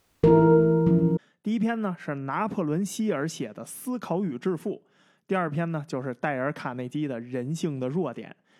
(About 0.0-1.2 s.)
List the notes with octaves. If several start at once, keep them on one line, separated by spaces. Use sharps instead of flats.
E3 A3 E4 A#4
F3 C#4 E4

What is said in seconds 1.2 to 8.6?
第一篇呢是拿破仑希尔写的《思考与致富》。第二篇呢就是戴尔·卡内基的人性的弱点。